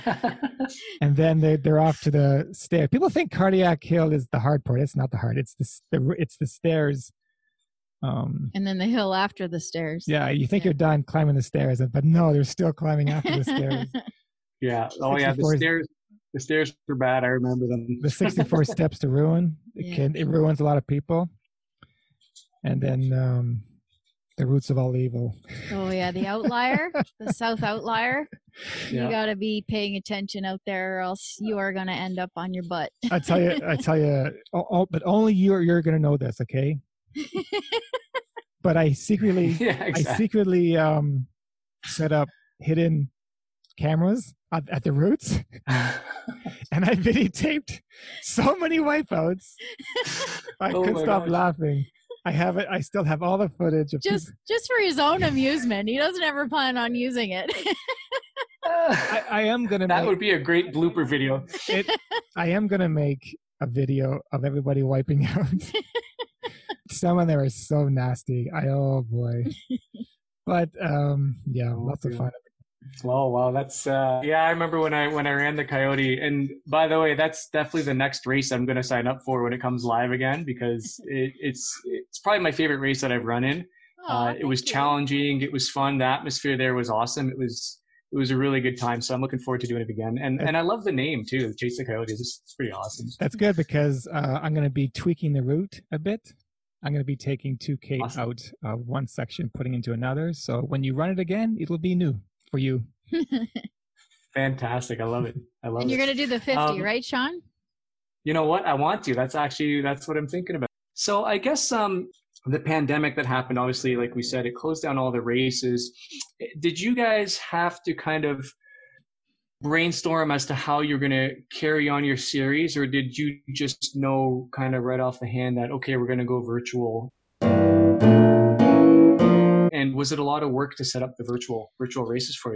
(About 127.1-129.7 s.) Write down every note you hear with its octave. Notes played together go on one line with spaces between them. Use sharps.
G2 E3 A#3
A#2 A3 D4
E3 A#3 C#4
F3 A#3 D4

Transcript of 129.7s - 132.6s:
And was it a lot of work to set up the virtual virtual races for